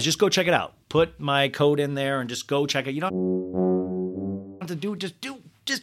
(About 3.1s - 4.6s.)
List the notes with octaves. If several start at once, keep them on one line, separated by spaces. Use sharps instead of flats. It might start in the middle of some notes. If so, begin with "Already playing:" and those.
Already playing: F#2
F#2
F#2
G2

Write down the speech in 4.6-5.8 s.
have to do it. just do just